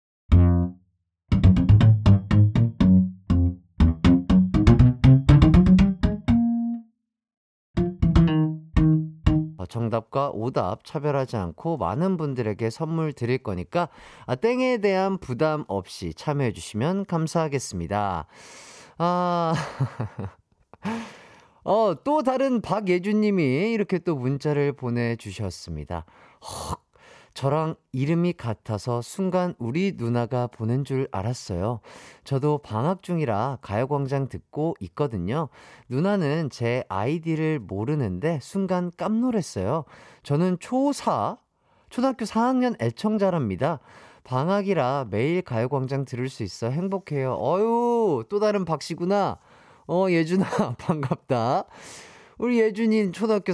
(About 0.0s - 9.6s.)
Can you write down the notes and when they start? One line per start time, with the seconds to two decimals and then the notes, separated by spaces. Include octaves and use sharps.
0.32 F2
1.32 G2
1.43 F#2
1.56 F2
1.69 G#2
1.81 A2
2.06 G2
2.31 G#2
2.55 A#2
2.80 F#2
3.30 F2
3.80 E2
4.04 F2
4.30 F#2
4.54 G#2
4.67 A#2
4.79 B2
5.04 C3
5.29 D3
5.42 D#3
5.54 F3
5.66 F#3
5.79 G3
6.03 G#3
6.28 A#3
7.77 F3
8.02 E3
8.15 E3
8.27 D#3
8.77 D#3
9.26 D#3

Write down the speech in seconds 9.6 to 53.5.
정답과 오답 차별하지 않고 많은 분들에게 선물 드릴 거니까 아, 땡에 대한 부담 없이 참여해 주시면 감사하겠습니다. 아. 어, 또 다른 박예준님이 이렇게 또 문자를 보내주셨습니다. 헉, 저랑 이름이 같아서 순간 우리 누나가 보낸 줄 알았어요. 저도 방학 중이라 가요광장 듣고 있거든요. 누나는 제 아이디를 모르는데 순간 깜놀했어요. 저는 초4, 초등학교 4학년 애청자랍니다. 방학이라 매일 가요광장 들을 수 있어 행복해요. 어유, 또 다른 박 씨구나. 어, 예준아, 반갑다. 우리 예준이 초등학교